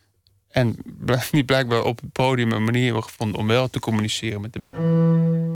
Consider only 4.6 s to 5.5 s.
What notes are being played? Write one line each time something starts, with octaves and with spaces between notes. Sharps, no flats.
E3